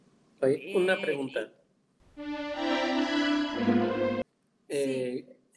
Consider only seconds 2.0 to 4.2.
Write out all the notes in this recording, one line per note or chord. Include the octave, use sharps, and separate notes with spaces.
D4
C4 E4 D5 E5 G5 A#5
D4 E5 B5 F#6 G#6
G#2 A#3 B3 F4
C5